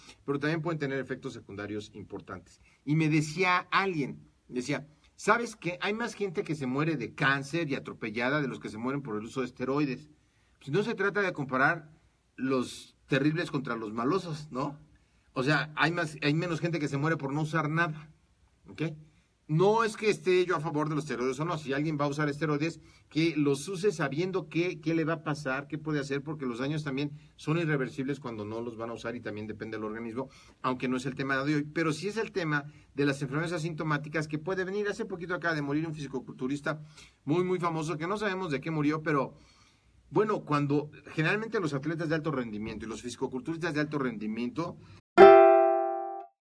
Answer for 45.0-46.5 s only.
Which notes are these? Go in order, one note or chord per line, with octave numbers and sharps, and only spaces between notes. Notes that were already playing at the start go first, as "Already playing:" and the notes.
F4 G4 E5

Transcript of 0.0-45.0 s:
pero también pueden tener efectos secundarios importantes. Y me decía alguien, decía, ¿sabes que hay más gente que se muere de cáncer y atropellada de los que se mueren por el uso de esteroides? Pues no se trata de comparar los terribles contra los malosos, ¿no? O sea, hay, más, hay menos gente que se muere por no usar nada. ¿Ok? No es que esté yo a favor de los esteroides o no. Si alguien va a usar esteroides, que los use sabiendo qué, qué le va a pasar, qué puede hacer, porque los daños también son irreversibles cuando no los van a usar y también depende del organismo, aunque no es el tema de hoy. Pero sí es el tema de las enfermedades asintomáticas que puede venir. Hace poquito acá de morir un fisicoculturista muy, muy famoso, que no sabemos de qué murió, pero bueno, cuando generalmente los atletas de alto rendimiento y los fisicoculturistas de alto rendimiento